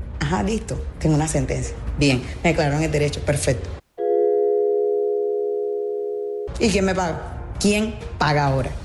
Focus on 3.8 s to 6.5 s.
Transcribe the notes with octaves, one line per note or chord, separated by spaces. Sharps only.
F4 G#4 B4 F5